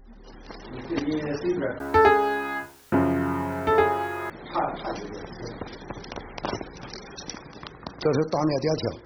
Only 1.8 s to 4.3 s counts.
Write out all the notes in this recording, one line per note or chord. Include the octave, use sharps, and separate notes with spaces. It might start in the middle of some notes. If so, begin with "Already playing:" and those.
Already playing: C#2 C#3
A4
G#4
F#2 C#3 F3
A4
G#4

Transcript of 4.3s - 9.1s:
查查几个。这是当面点清，